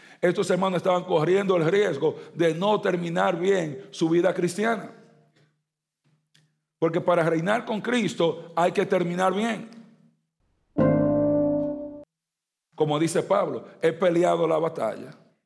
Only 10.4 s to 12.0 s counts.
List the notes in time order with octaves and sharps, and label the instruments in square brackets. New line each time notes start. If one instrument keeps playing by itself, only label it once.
[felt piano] G#1 [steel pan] A3 A#3 C5 [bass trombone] D4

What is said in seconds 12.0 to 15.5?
Como dice Pablo, he peleado la batalla,